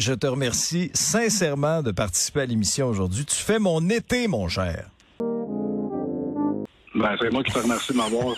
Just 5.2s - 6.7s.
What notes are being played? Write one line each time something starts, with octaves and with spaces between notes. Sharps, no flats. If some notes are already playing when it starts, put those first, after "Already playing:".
Already playing: D#3 G3 A#3
F2 D3 F3 G#3
G1 F2 D3 D#4 G4
G#1 G#2 D4